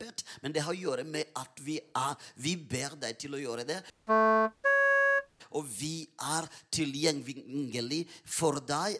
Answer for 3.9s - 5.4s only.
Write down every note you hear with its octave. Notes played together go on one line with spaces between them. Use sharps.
A3
C#5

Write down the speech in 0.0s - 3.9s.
bedt, men det har å gjøre med at vi, er, vi ber deg til å gjøre det,